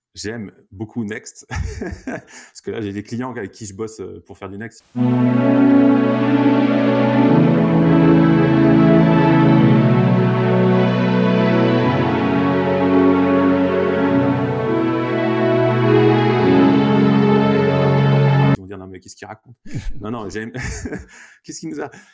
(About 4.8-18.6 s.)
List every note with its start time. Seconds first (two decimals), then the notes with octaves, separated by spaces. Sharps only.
4.94 B2 A3 B3
5.22 C#4
6.08 D4
7.23 E2 C#3 E3 A3
7.79 E4
8.93 A4
9.52 B2 F#3 A3
10.66 B4
11.23 E4
11.80 F#2 C#3 F#3 A3 C#4
13.52 C#4
14.08 B2 A3
14.65 E4
14.94 F#4
15.23 F#4
15.80 G#4
16.37 F#2 C#3 G#3 A4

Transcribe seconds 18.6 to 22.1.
ils vont dire non mais qu'est-ce qu'il raconte non non j'aime qu'est-ce qu'il nous a?